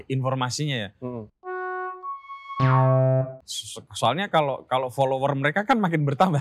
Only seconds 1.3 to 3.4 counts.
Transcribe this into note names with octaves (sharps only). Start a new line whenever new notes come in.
F#4
C#6
C3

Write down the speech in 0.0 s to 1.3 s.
informasinya ya. Hmm.